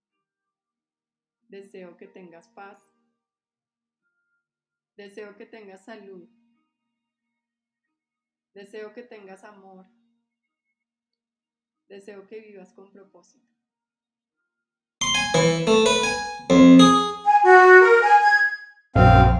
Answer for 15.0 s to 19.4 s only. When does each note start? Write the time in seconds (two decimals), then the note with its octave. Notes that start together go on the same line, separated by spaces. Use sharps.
15.02 C6
15.15 G#5
15.34 E3
15.67 A3
15.86 B4
16.04 G#5
16.50 F2
16.79 G#4
17.25 G#5
17.44 F#4
17.81 A#4
18.02 G#5
18.22 G#6
18.96 A#1 F#2 C4 F5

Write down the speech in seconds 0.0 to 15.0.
deseo que tengas paz, deseo que tengas salud, deseo que tengas amor, deseo que vivas con propósito.